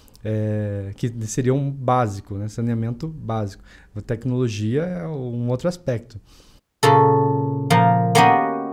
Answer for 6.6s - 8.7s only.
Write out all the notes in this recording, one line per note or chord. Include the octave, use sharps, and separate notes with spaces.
A#2 C#3 A4
A#2 F3 A#3
A#3 B3 C#4 F#4 G4 D#5